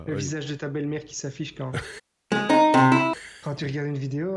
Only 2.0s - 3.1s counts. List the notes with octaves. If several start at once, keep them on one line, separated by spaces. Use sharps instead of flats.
G#3
D#4
C3
E4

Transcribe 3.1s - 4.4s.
quand tu regardes une vidéo.